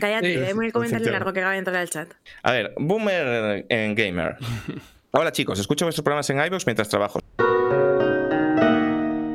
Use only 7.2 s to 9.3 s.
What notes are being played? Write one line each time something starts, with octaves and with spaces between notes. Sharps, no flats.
B3 F#4 A#4
C#3
D#4
D#3
A#3 D#5 E5 F#5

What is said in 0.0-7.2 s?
Cállate, Sí, léeme el comentario largo que acaba de entrar al chat. A ver, Boomer en Gamer. Hola chicos, escucho vuestros programas en iVoox mientras trabajo.